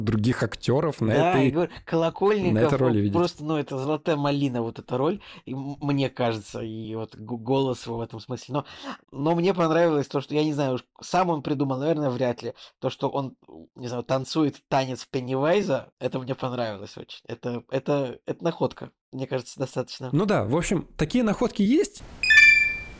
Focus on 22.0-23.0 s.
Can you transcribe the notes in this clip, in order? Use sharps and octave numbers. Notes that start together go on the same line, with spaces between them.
D#7
A6
D7